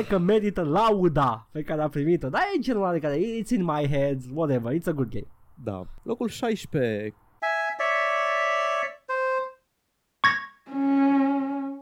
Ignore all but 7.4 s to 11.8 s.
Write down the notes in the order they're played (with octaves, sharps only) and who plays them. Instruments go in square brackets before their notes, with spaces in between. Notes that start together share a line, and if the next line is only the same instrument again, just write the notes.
[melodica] E5 G#5
C#5 D5 E5
C5
[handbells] C#6 G#6 A#6
[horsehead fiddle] C#4